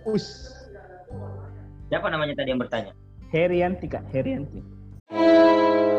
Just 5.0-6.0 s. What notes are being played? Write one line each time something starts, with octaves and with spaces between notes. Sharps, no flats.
G#2 E4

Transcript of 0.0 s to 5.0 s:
Us. Siapa namanya tadi yang bertanya? Herianti kak, Herianti.